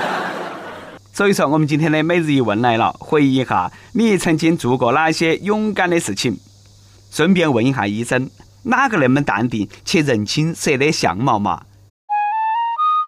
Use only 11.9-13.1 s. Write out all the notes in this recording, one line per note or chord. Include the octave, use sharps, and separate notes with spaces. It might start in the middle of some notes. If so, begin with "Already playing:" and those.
G#5
A5
A#5
D#6